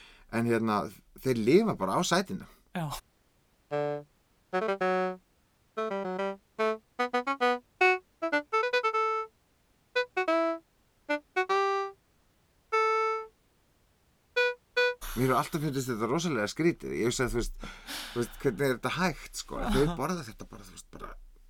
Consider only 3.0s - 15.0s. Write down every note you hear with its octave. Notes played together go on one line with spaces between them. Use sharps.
D3
F#3
A3
G3
F#3
A3
G3
F#3
G3
A3
B3
B3
C#4
B3
F#4
E4
D4
A4
B4
B4
A4
A4
B4
F#4
E4
D4
F#4
G4
A4
B4
B4